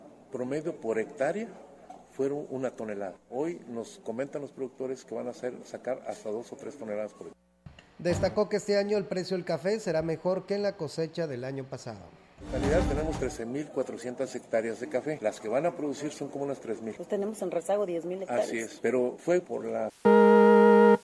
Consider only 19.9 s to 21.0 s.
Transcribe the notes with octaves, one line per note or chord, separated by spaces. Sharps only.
G#3 A#4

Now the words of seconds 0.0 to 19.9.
promedio por hectárea fueron una tonelada. Hoy nos comentan los productores que van a sacar hasta dos o tres toneladas por día. Destacó que este año el precio del café será mejor que en la cosecha del año pasado. En realidad tenemos 13.400 hectáreas de café. Las que van a producir son como unas 3.000. Pues tenemos en rezago 10.000 hectáreas. Así es, pero fue por la